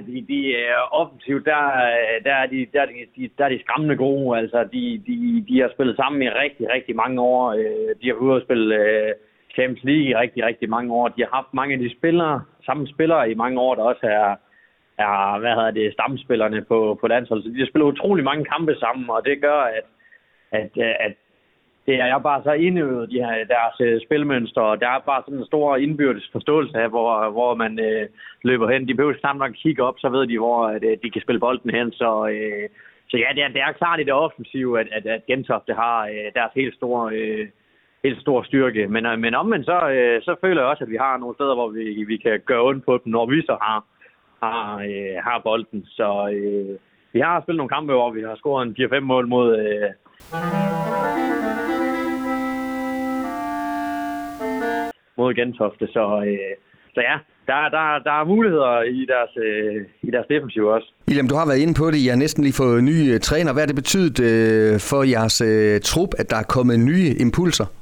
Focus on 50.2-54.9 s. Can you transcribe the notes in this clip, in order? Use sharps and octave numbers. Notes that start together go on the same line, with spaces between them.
E3
F3
E3 G3
E3 G3
A3
E3 G3
C4
A#3 D4
C4 E4
A#3 D4
A3 C4
A#3 D4
C4 E4
C4 E4
C4 E4
C4 E4
C4 E4
A#3 D4
A3 C4
A#3 D4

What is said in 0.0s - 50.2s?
fordi de er øh, offensivt, der, øh, der, er de, der, er de, der er de skræmmende gode. Altså, de, de, de har spillet sammen i rigtig, rigtig mange år. Øh, de har ude at spille øh, Champions League i rigtig, rigtig mange år. De har haft mange af de spillere, samme spillere i mange år, der også er, er hvad hedder det, stamspillerne på, på landsholdet. Så de har spillet utrolig mange kampe sammen, og det gør, at, at, at det er jeg bare så indøvet, de her, deres øh, spilmønster, og der er bare sådan en stor indbyrdes forståelse af, hvor, hvor man øh, løber hen. De behøver sammen nok kigge op, så ved de, hvor at, øh, de kan spille bolden hen, så... Øh, så ja, det er, det er klart i det offensive, at, at, at Gentofte har øh, deres helt store, øh, helt store styrke. Men, øh, men omvendt så, øh, så føler jeg også, at vi har nogle steder, hvor vi, vi kan gøre ondt på dem, når vi så har, har, øh, har bolden. Så øh, vi har spillet nogle kampe, hvor vi har scoret en 4-5 mål mod, øh,